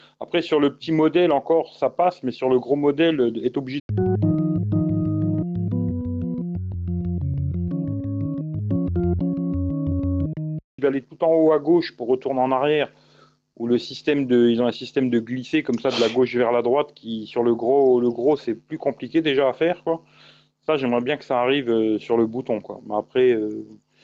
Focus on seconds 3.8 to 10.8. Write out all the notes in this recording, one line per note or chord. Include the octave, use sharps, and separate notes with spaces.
G#2
F#3 F#4
G#2
D#3 F3 D#4
F3
G#2
D#3 F3 D#4
G#2
G#2
F3
F3
G#2
F3 B3
F#2
F#2
F3
F3
F#2
F2
F3
F2
C#3
F2
F3
D#3 C#4
G#2
G#2
D#3
D#3
G#2
F3 C#4
F2
F3 F4
F2
F3 C#4
F3
F2
D#3
F2
F2
D#3
D#3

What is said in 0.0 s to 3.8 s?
Après, sur le petit modèle, encore, ça passe, mais sur le gros modèle, être obligé